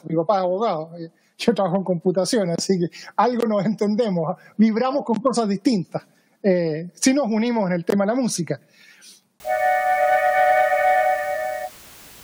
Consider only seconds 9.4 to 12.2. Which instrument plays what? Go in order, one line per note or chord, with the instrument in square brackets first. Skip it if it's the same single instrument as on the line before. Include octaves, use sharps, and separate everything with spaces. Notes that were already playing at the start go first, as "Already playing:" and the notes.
[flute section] D5 D#5 F#5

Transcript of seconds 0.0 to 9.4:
Mi papá es abogado, yo trabajo en computación, así que algo nos entendemos, vibramos con cosas distintas. Eh, si nos unimos en el tema de la música.